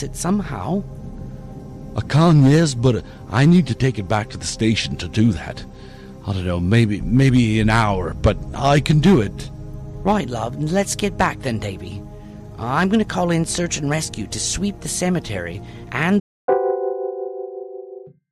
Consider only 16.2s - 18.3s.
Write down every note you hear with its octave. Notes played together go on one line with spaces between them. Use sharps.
F#4 G4 B4 C5 F#5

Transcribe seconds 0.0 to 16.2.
it somehow? I can, yes, but I need to take it back to the station to do that. I don't know, maybe maybe an hour, but I can do it. Right, love, let's get back then, Davy. I'm going to call in search and rescue to sweep the cemetery and